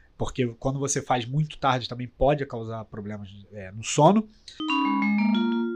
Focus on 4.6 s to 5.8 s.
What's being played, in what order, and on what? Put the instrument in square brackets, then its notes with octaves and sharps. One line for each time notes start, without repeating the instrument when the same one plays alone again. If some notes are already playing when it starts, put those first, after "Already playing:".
Already playing: [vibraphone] D#4
C#4 B5
G#3
G#3
A#3
F4
F4